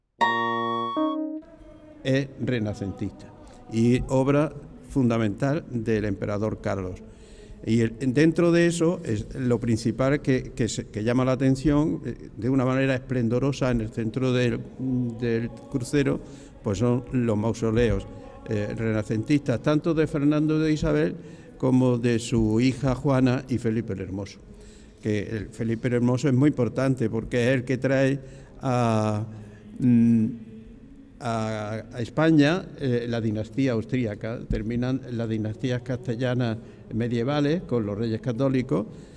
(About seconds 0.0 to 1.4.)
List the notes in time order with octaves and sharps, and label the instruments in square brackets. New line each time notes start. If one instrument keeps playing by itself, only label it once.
[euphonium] A#2 [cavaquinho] A#5 [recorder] C#6
[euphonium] C#4 [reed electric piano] D#4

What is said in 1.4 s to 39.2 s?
es renacentista y obra fundamental del emperador Carlos. Y dentro de eso, es lo principal que, llama la atención eh, de una manera esplendorosa en el centro del, crucero, pues son los mausoleos eh, renacentistas, tanto de Fernando de Isabel como de su hija Juana y Felipe el Hermoso. Que el Felipe el Hermoso es muy importante porque es el que trae a, mm, España eh, la dinastía austríaca, terminan las dinastías castellanas medievales con los reyes católicos